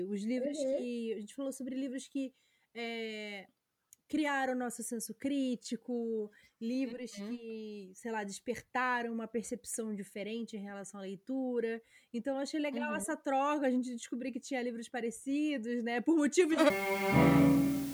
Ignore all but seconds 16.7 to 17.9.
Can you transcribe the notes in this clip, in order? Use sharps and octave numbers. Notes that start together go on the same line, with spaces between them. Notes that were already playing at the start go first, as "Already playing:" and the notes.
Already playing: G3
D#2 C#3 E3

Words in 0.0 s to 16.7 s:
Os livros uhum. que. A gente falou sobre livros que. É, criaram nosso senso crítico, livros Uhum. que, sei lá, despertaram uma percepção diferente em relação à leitura. Então, eu achei legal Uhum. essa troca, a gente descobrir que tinha livros parecidos, né, por motivos